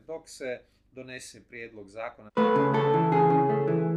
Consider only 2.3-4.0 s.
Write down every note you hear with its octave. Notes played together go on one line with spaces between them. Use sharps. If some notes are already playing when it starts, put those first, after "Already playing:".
A3 B4
C#3
A3 A4
E3
C#3 G#4
C#3
A3
E3